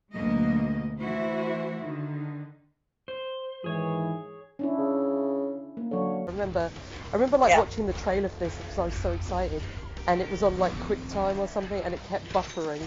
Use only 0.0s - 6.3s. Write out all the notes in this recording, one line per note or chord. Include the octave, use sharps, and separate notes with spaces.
D2 B2 F#3 G#3 A#3 D#5
E3 A3 E4 F#4 C5
D3 D#3
C5
G#2 D#3 E3 G#4 C#5
C#4 D4 E4
C#3
A#3
D3 F#3 C#5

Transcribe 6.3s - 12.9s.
remember, I remember like Yeah. watching the trailer for this because I was so excited, and it was on like QuickTime or something, and it kept buffering,